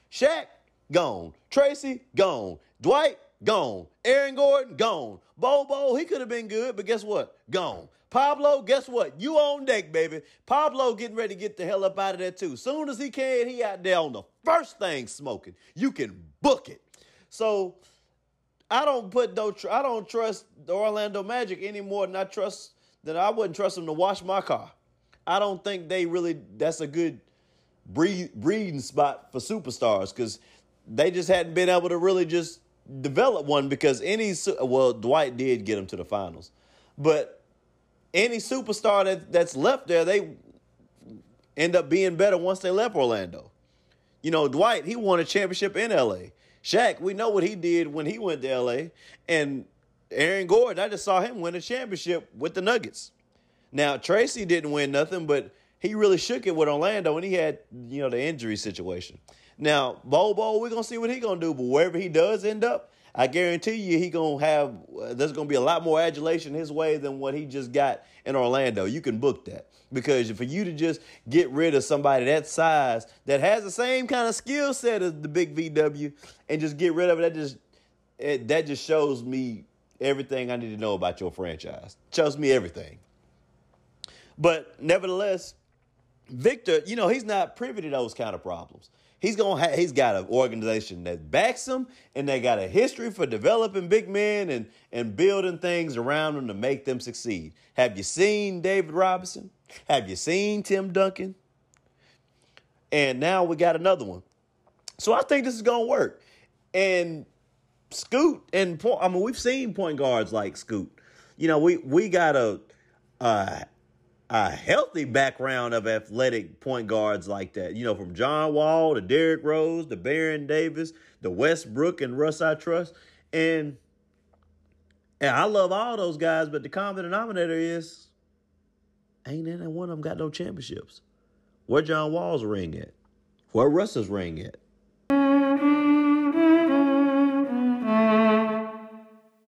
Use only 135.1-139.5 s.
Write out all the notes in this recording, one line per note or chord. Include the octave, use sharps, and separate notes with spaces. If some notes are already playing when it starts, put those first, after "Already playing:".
Already playing: C#4
D4
E4
C#4
B3
A3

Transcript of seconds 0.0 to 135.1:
Shaq, gone. Tracy, gone. Dwight, gone. Aaron Gordon, gone. Bobo, he could have been good, but guess what? Gone. Pablo, guess what? You on deck, baby. Pablo getting ready to get the hell up out of there too. Soon as he can, he out there on the first thing smoking. You can book it. So I don't put no. Tr- I don't trust the Orlando Magic any more than I trust than I wouldn't trust them to wash my car. I don't think they really. That's a good breeding spot for superstars because they just hadn't been able to really just develop one because any well Dwight did get him to the finals, but any superstar that that's left there they end up being better once they left Orlando. You know Dwight he won a championship in L.A. Shaq we know what he did when he went to L.A. and Aaron Gordon I just saw him win a championship with the Nuggets. Now Tracy didn't win nothing, but he really shook it with Orlando and he had you know the injury situation. Now, Bobo, we're gonna see what he gonna do, but wherever he does end up, I guarantee you he gonna have uh, there's gonna be a lot more adulation his way than what he just got in Orlando. You can book that because for you to just get rid of somebody that size that has the same kind of skill set as the big VW and just get rid of it, that just it, that just shows me everything I need to know about your franchise. Shows me everything. But nevertheless, Victor, you know, he's not privy to those kind of problems. He's gonna have, he's got an organization that backs him, and they got a history for developing big men and and building things around them to make them succeed. Have you seen David Robinson? Have you seen Tim Duncan? And now we got another one. So I think this is gonna work. And Scoot and point, I mean we've seen point guards like Scoot. You know we we got a uh, a healthy background of athletic point guards like that. You know, from John Wall to Derrick Rose to Baron Davis, the Westbrook and Russ I trust. And and I love all those guys, but the common denominator is ain't any one of them got no championships. Where John Wall's ring at? Where Russ's ring at?